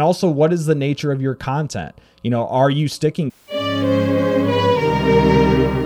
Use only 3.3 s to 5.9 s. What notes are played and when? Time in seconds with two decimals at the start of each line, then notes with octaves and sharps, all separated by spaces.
3.52 G#2 F3 G#3 C#4 D5
3.84 C5
4.16 C5
4.48 B4
4.79 C#2 C3 D#3 G3 A#4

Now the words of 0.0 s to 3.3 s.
also, what is the nature of your content? You know, are you sticking